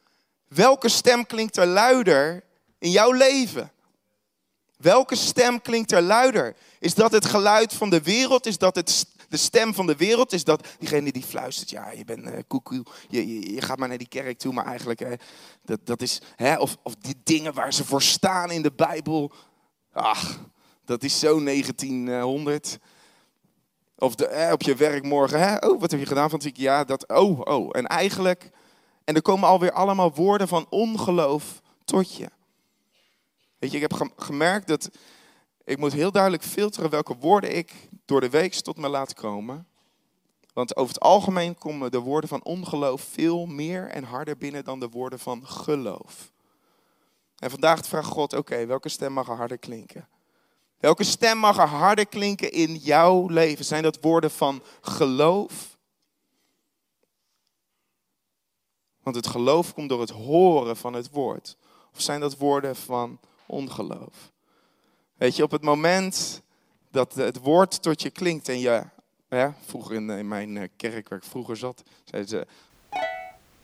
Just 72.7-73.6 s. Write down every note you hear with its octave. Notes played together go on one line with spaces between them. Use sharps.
E5 F#5 G#5 A5